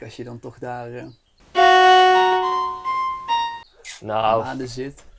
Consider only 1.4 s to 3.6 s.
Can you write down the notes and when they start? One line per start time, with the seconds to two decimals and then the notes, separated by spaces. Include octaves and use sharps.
1.56 F#4 F5
1.85 F#5
2.14 A#5
2.42 C6
2.85 C6
3.28 A#5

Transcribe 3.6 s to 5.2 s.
Nou, maanden zit.